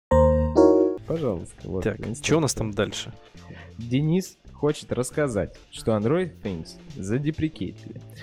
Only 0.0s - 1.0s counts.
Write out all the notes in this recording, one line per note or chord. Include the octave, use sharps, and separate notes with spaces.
D#2 A#3 C5 A#5
D#4 E4 F#4 A#4 C#5